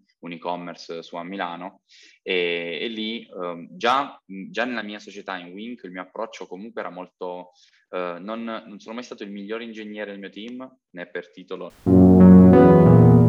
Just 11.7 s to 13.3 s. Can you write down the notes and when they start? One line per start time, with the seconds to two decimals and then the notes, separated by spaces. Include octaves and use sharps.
11.87 F#2 A#2
12.20 F#3
12.53 E2 B3
12.86 A#2